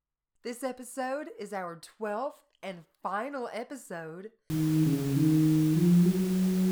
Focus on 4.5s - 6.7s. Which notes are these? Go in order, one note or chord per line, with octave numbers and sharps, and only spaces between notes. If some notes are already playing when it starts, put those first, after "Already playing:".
Already playing: D#3
C#3
D#3
F3
F#3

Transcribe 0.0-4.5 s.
This episode is our 12th and final episode